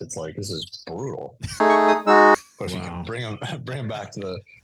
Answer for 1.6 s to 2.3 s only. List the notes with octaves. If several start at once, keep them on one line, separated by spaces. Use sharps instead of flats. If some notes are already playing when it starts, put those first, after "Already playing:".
Already playing: A3 D#4 G#4
C#6
D#6
G#3 D#4 F#4 E6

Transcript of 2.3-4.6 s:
But if you can bring him, bring him back to the,